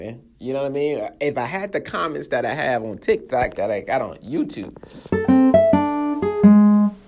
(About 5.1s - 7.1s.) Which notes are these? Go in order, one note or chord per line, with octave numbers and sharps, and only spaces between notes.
A4
C4
E5
D4
G#4
G#3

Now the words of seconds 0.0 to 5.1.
man. You know what I mean? If I had the comments that I have on TikTok that I got on YouTube